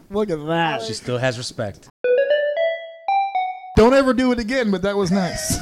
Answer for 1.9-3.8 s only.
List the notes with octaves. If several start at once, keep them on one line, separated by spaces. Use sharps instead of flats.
B4
C#5
D5
E5
G5
F#5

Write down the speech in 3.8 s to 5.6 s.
Don't ever do it again, but that was nice.